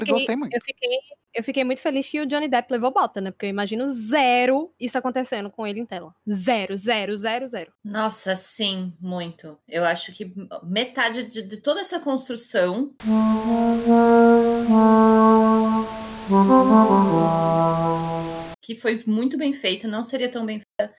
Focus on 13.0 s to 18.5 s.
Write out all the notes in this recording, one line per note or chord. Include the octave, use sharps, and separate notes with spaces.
A3
A#3
A#3
A3
G3
C4
A3
G3
E3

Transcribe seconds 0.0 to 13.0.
fiquei- e gostei muito. Eu fiquei, eu fiquei muito feliz que o Johnny Depp levou bota, né? Porque eu imagino zero isso acontecendo com ele em tela. Zero, zero, zero, zero. Nossa, sim, muito. Eu acho que metade de, de toda essa construção,